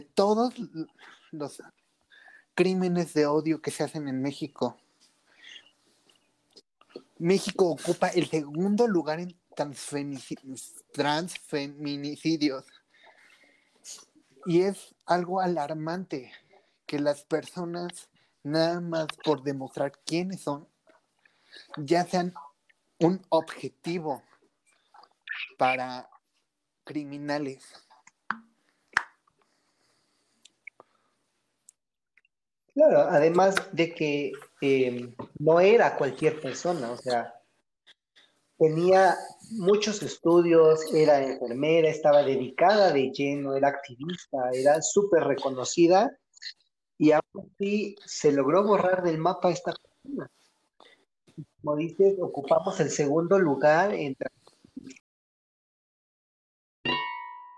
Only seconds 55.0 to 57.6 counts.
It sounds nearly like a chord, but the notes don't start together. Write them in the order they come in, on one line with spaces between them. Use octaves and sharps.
A#5 B5 C#6